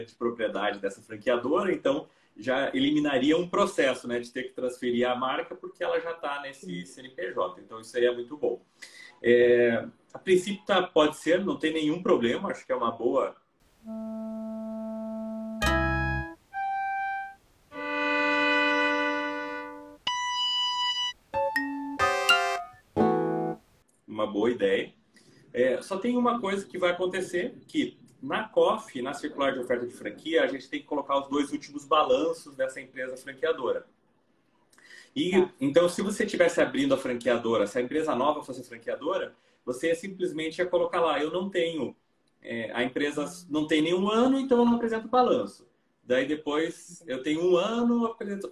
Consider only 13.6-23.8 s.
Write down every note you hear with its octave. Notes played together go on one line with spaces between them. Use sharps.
A3
C2 C3 E4 D#5 G#5
G5
D4 B4
B5
C#5 A5
C#4 A#6
G4 C5 C#5 F#5 D#6 A6
F5 F6 F7
E3 A3 B3 F#4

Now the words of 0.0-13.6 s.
de propriedade dessa franqueadora, então já eliminaria um processo né, de ter que transferir a marca porque ela já está nesse CNPJ. Então, isso é muito bom. É, a princípio tá, pode ser, não tem nenhum problema, acho que é uma boa,